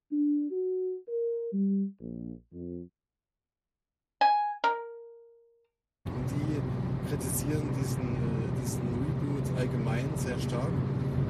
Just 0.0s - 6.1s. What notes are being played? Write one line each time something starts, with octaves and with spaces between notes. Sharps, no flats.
D4
F#4
A#4
G3
A#1
F2
G#5
A#4